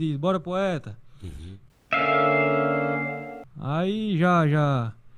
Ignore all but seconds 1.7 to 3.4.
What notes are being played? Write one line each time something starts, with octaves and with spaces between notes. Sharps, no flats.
D3 A#3 C#4 E5 F5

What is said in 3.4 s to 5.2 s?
Aí já, já,